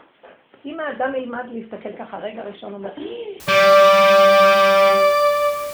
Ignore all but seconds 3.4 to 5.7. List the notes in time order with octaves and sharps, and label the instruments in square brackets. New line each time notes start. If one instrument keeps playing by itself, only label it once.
[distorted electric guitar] G3 [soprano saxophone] D5